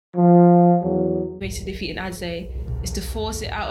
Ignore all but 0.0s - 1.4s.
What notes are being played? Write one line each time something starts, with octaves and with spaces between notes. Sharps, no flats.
F3
E2 F#3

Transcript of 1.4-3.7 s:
ways to defeat an Adze is to force it out